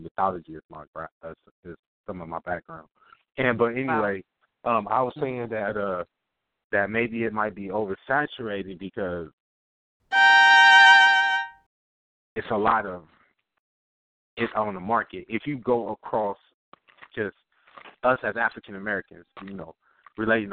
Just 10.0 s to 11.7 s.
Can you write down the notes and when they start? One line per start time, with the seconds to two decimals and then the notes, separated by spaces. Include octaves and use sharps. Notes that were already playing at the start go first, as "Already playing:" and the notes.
10.14 G5 A#5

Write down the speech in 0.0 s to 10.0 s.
mythology is my gra- that's is some of my background. And but anyway, um, I was saying that uh that maybe it might be oversaturated because